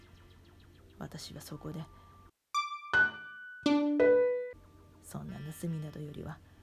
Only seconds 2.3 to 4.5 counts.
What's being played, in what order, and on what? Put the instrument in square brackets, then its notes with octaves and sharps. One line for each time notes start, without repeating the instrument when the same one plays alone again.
[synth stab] D6
[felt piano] F#6
[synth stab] D4
[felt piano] B4